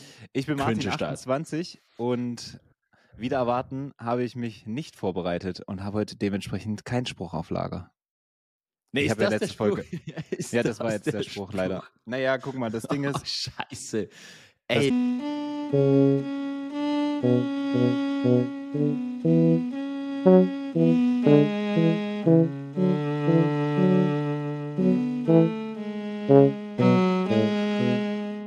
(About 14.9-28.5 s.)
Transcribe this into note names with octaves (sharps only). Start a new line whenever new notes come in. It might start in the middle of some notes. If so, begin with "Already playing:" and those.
Already playing: B3
D4
C#3 C#4
C#4
D4
B2 C#4
B2
B2
D3 B3
E3 B3
C#4
F#3
E3 B3
D3 G#3
E3
C#3 E3
D3 F#3
E3
F#3
F#3 B3
E3 A3
G#3
C#3
B2 F#3
A2 G#3
B2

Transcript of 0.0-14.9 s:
Ich bin Martin, 28 und wieder erwarten habe ich mich nicht vorbereitet und habe heute dementsprechend keinen Spruch auf Lager. Nee, ich habe ja letzte Folge. ja, das, das war jetzt der, der Spruch, Spruch, leider. Naja, guck mal, das Ding ist. Oh, scheiße. Das Ey.